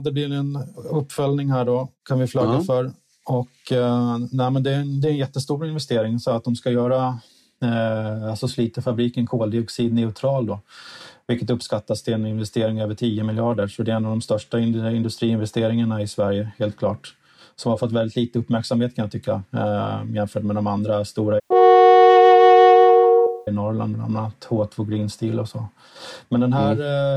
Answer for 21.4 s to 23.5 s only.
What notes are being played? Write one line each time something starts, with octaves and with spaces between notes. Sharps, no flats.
F#4 A#4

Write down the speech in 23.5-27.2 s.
i Norrland, bland annat H2 Green Steel och så. Men det här mm.